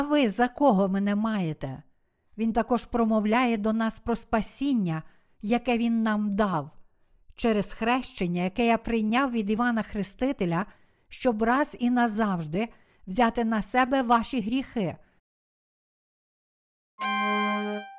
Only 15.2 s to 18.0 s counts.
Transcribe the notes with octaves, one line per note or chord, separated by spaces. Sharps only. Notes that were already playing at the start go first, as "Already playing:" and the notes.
G#3 G5 C6